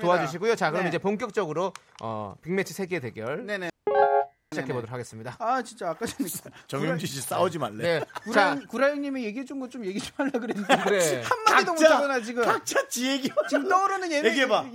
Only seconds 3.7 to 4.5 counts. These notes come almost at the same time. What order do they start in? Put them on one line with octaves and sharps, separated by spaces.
G#4 C#5 G5 G#5 F5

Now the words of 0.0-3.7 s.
도와주시고요. 자, 그럼 네. 이제 본격적으로 어, 빅매치 세계 대결 네네네네.